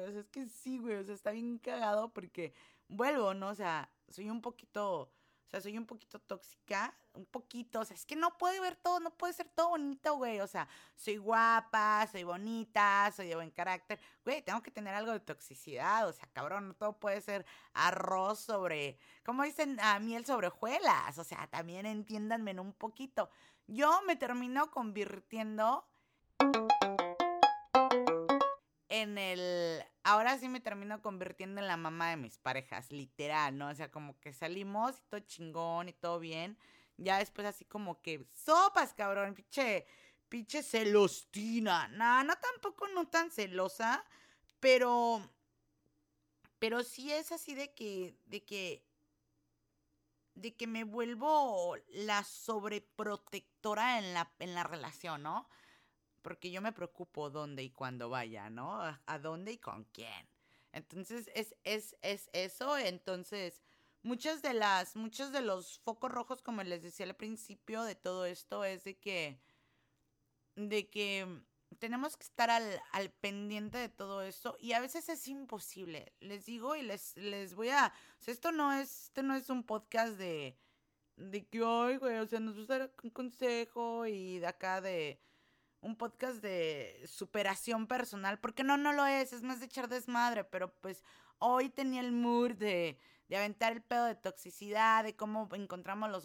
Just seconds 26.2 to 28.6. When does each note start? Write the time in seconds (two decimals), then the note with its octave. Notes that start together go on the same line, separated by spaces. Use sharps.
26.40 C#4
26.54 A3
26.70 G#5
26.82 G3
26.99 F3
27.20 F4
27.43 G#5
27.75 C4
27.91 B3
28.07 E3
28.29 C#4
28.41 C#5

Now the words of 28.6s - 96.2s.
en el. Ahora sí me termino convirtiendo en la mamá de mis parejas, literal, ¿no? O sea, como que salimos y todo chingón y todo bien. Ya después así como que, sopas, cabrón, pinche, pinche celostina. Nah, no tampoco no tan celosa, pero, pero sí es así de que, de que, de que me vuelvo la sobreprotectora en la, en la relación, ¿no? Porque yo me preocupo dónde y cuándo vaya, ¿no? A, dónde y con quién. Entonces, es, es, es eso, entonces muchas de las, muchos de los focos rojos, como les decía al principio de todo esto, es de que, de que tenemos que estar al, al pendiente de todo esto y a veces es imposible. Les digo y les, les voy a, o sea, esto no es, este no es un podcast de, de que hoy, güey, o sea, nos gusta un consejo y de acá de un podcast de superación personal, porque no, no lo es, es más de echar desmadre, pero pues hoy tenía el mood de, de aventar el pedo de toxicidad, de cómo encontramos los